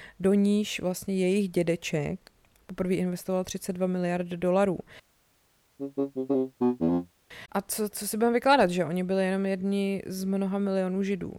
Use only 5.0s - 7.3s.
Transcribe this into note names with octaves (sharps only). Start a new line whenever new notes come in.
C#3
C#3
C3
C#3
C3
B2
E2
F2